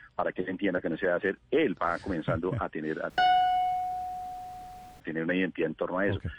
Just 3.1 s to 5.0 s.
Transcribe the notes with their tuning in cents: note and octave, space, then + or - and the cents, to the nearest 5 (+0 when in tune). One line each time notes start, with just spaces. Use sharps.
F#5 -15